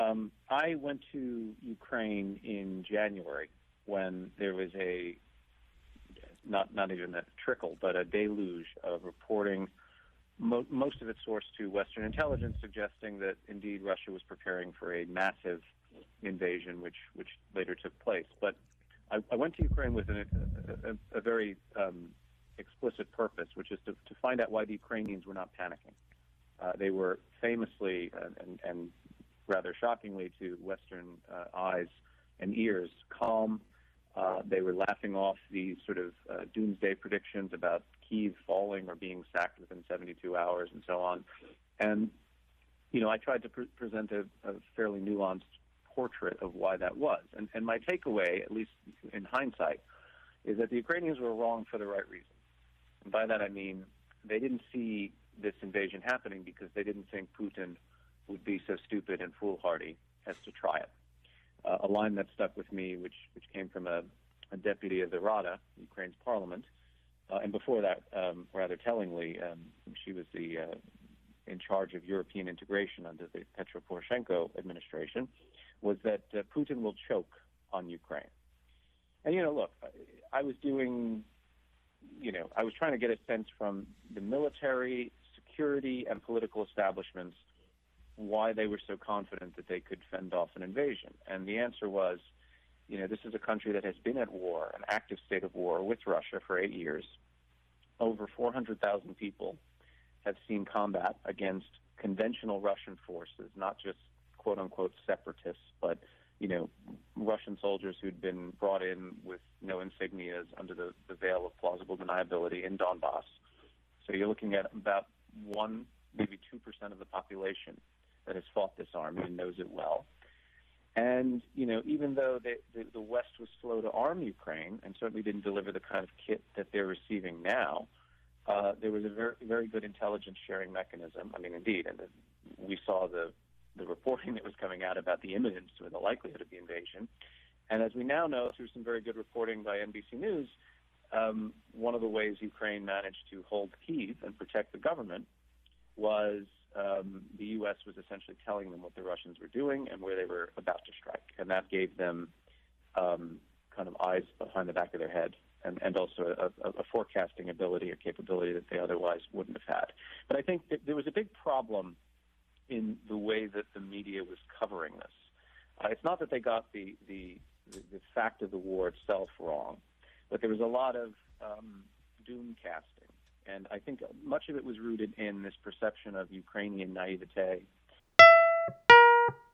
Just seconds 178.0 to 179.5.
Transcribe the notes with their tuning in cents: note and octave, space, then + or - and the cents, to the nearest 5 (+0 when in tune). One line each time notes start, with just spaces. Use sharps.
E5 +20
A#4 +30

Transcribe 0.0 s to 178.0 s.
Um, I went to Ukraine in January when there was a not not even a trickle, but a deluge of reporting, mo- most of it sourced to Western intelligence, suggesting that indeed Russia was preparing for a massive invasion, which which later took place. But I, I went to Ukraine with an, a, a, a, very um, explicit purpose, which is to, to find out why the Ukrainians were not panicking. Uh, they were famously uh, and, and, rather shockingly to Western uh, eyes and ears calm. Uh, they were laughing off these sort of uh, doomsday predictions about Kiev falling or being sacked within 72 hours and so on. And, you know, I tried to pre- present a, a, fairly nuanced portrait of why that was. And, and my takeaway, at least in hindsight, is that the Ukrainians were wrong for the right reasons. And by that I mean they didn't see this invasion happening because they didn't think Putin would be so stupid and foolhardy as to try it. Uh, a line that stuck with me, which which came from a, a deputy of the Rada, Ukraine's parliament, uh, and before that, um, rather tellingly, um, she was the uh, in charge of European integration under the Petro Poroshenko administration, was that uh, Putin will choke on Ukraine. And you know, look, I was doing, you know, I was trying to get a sense from the military security and political establishments why they were so confident that they could fend off an invasion. And the answer was, you know, this is a country that has been at war, an active state of war with Russia for eight years. Over 400,000 people have seen combat against conventional Russian forces, not just quote unquote separatists, but you know, Russian soldiers who'd been brought in with no insignias under the, the veil of plausible deniability in Donbass. So you're looking at about one, maybe 2% of the population that has fought this army and knows it well. And, you know, even though they, the, the West was slow to arm Ukraine and certainly didn't deliver the kind of kit that they're receiving now, uh, there was a very, very good intelligence sharing mechanism. I mean, indeed, and we saw the, the reporting that was coming out about the imminence or the likelihood of the invasion. And as we now know through some very good reporting by NBC News, um, one of the ways Ukraine managed to hold Kiev and protect the government was um, the U.S. was essentially telling them what the Russians were doing and where they were about to strike, and that gave them um, kind of eyes behind the back of their head, and, and also a, a, forecasting ability or capability that they otherwise wouldn't have had. But I think there was a big problem in the way that the media was covering this. Uh, it's not that they got the, the the, fact of the war itself wrong but there was a lot of um, doom casting. And I think much of it was rooted in this perception of Ukrainian naivete.